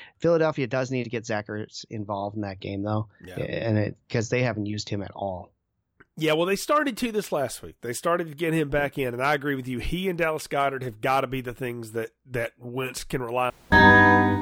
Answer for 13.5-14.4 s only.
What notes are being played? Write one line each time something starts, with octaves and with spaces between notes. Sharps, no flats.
G2 B3 D#4 G#6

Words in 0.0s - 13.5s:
Philadelphia does need to get Zach Ertz involved in that game though, Yeah. and because they haven't used him at all. Yeah, well, they started to this last week. They started to get him back in, and I agree with you. He and Dallas Goedert have got to be the things that that Wentz can rely